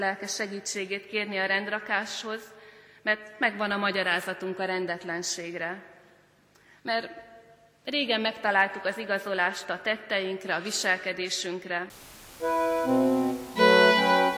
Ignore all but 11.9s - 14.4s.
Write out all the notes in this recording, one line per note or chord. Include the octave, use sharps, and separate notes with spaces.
E4 B4
B2 C4
F#3 A3 B4
F#3 C#4 G5